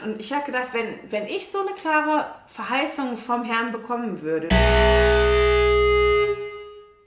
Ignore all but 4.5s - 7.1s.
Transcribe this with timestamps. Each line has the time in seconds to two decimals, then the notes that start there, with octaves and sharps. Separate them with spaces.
4.51 B1 G#4 E5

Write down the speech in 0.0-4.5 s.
Und ich habe gedacht, wenn, wenn ich so eine klare Verheißung vom Herrn bekommen würde,